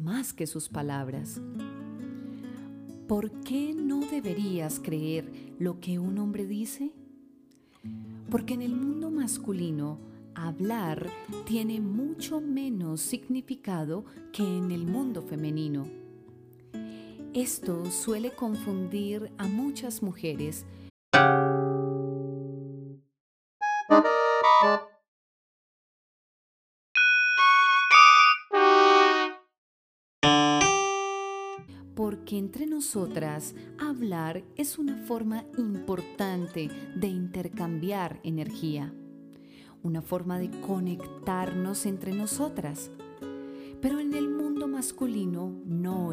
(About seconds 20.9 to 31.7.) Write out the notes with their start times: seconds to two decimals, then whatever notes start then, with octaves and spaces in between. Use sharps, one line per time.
21.13 C#3 G4 F#5
23.62 G#5
23.90 G#3 D4 D#4 D5 D#5
24.04 A#4 D5 D#5 A#5
24.43 D#5 A#5 B5 C#6 D6
24.62 G#3 D5 A5
26.95 F#6 D#7
27.38 C#6
27.91 D6 D#6 C#7 D7
28.53 D#4 F#4 G4
30.23 D3
30.61 G4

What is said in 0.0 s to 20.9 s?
más que sus palabras. ¿Por qué no deberías creer lo que un hombre dice? Porque en el mundo masculino, hablar tiene mucho menos significado que en el mundo femenino. Esto suele confundir a muchas mujeres